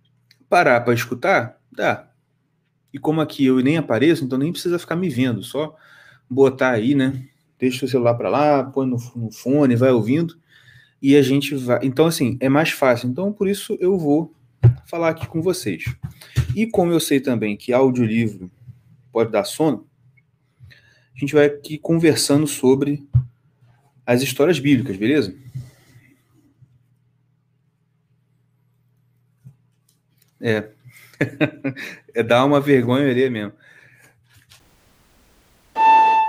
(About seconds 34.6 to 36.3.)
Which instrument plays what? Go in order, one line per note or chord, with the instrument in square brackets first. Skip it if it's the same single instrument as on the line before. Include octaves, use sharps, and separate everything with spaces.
[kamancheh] A5